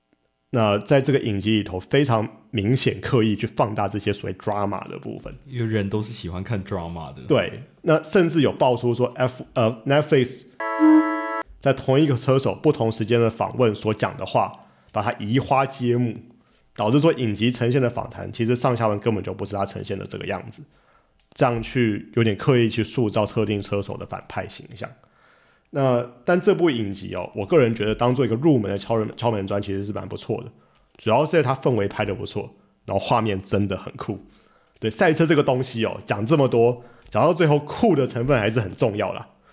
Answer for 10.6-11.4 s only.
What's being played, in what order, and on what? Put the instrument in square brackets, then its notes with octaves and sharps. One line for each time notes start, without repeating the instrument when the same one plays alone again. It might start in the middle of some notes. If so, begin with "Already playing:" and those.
Already playing: [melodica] E4 A4 C#5 E5
[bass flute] D#4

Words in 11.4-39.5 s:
在同一个车手不同时间的访问所讲的话，把它移花接木，导致说影集呈现的访谈其实上下文根本就不是他呈现的这个样子，这样去有点刻意去塑造特定车手的反派形象。那但这部影集哦，我个人觉得当做一个入门的敲人敲门砖其实是蛮不错的，主要是它氛围拍的不错，然后画面真的很酷。对赛车这个东西哦，讲这么多，讲到最后酷的成分还是很重要啦，